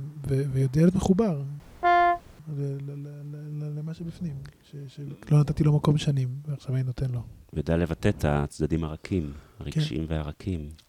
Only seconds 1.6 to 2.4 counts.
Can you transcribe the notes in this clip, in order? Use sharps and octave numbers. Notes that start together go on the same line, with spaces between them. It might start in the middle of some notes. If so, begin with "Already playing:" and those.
F4